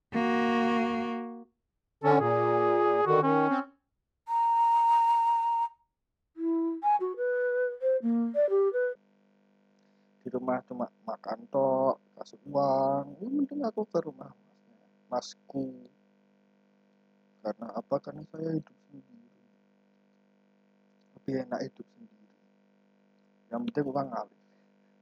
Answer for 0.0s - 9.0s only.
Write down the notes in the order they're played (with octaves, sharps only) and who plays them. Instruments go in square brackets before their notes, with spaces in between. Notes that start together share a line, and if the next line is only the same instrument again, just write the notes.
[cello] A#3 F#4
[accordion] D3 C#4 [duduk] A4
[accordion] A#2 [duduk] G#4
[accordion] D3 D#3 [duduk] F#4
[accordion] D#3 [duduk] C#4
[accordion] C4
[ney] A#5
E4
G#5
F#4
B4
C5
A#3
D5
G4
B4